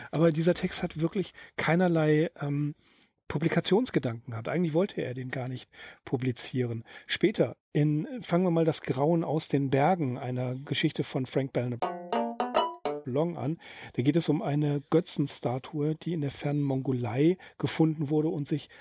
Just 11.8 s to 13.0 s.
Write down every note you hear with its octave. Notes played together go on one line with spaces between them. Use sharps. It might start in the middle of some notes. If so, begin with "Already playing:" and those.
F3 F#3
A#3 D4
B3
F4 E5 B5
D3